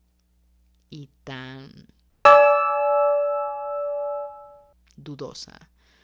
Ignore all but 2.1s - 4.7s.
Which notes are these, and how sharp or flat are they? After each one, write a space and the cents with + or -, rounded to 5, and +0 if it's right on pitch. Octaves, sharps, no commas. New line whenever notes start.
D5 -25 G#5 +25 E6 +0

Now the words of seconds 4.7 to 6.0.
dudosa